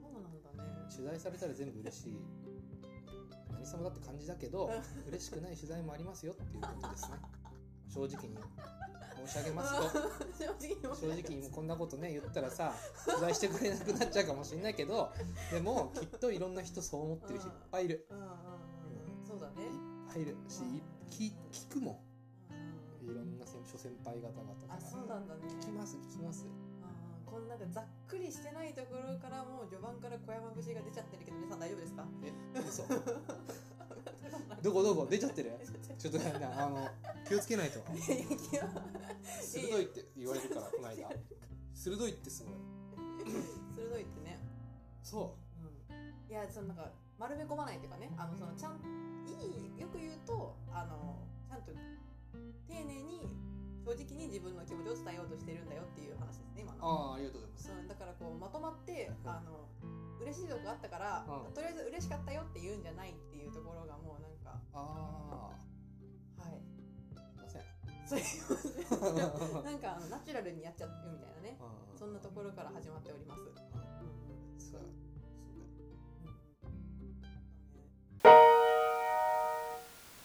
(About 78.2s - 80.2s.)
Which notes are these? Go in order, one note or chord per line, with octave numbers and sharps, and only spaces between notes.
A#4 D#5 F#5 A#5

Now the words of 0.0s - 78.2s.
取材されたら全部嬉しい。何様だって感じだけど嬉しくない取材もありますよっていうことですね。正直に申し上げますと。正直に正直にこんなことね言ったらさ取材してくれなくなっちゃうかもしれないけどでもきっといろんな人そう思ってる人いっぱいいる。うんうんうんうん。そうだね。いっぱいいる。しい聞聞くもうんん。いろんな先諸先輩方々から。あそうなんだね。聞きます聞きますこんなざっくりしてないところからもう序盤から小山節が出ちゃってるけど皆さん大丈夫ですか？え嘘。どこどこ？出ちゃってる？ちょっとねあの気をつけないと。鋭いって言われるからこの間。鋭いってすごい。鋭いってね、そう。ん、いやそのなんか丸め込まないっていうかねあのそのちゃんいいよく言うとあのちゃんと丁寧に正直に自分の気持ちを伝えようとしてるんだよっていう話ですね今うの。ああありがとうございます。そうだからこうまとまってうんあの嬉しいとこがあったから、うん。とりあえず嬉しかったよって言うんじゃないっていうところがもうなんかあはい。あすいません。なんかあのナチュラルにやっちゃうみたいなね。うんそんなところから始まっております。うそう。そうだよ。うん。